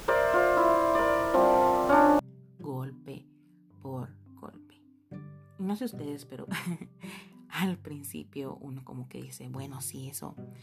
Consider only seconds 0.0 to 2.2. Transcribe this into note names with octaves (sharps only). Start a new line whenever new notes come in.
A#4 C5 D5 E5
F4 C5
E4
A#4 D5
F3 G3 C4
C#4 D4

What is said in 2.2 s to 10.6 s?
golpe por golpe. No sé ustedes, pero al principio uno como que dice, bueno, sí, eso